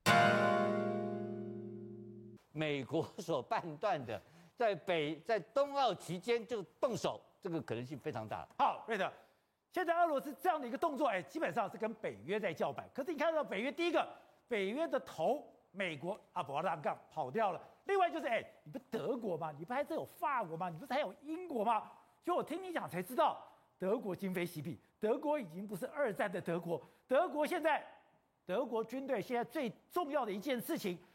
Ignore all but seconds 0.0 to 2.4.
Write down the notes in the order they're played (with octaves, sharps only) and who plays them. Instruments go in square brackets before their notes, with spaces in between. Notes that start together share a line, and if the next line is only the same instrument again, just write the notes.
[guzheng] A#2 G3 G#3 C#5 F5 F#5